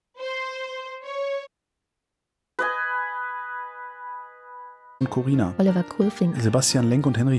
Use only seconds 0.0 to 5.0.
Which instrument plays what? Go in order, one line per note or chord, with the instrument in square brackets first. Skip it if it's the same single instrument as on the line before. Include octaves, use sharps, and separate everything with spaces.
[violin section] C5
C#5
[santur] B4 D#5 G#5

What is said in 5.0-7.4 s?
und Corina, Oliver Kulfink. Sebastian Lenk und Henry